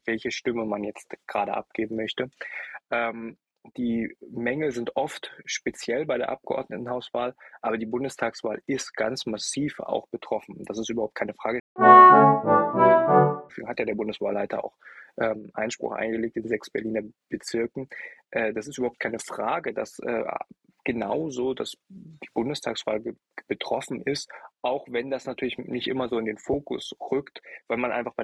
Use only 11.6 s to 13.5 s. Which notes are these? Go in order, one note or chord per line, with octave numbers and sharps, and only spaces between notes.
B2 A3 D4 F#4
D3 A3 C#4
A2 E3 G3 D4
B2 G3 D4 E4
D3 F#3 B3 D4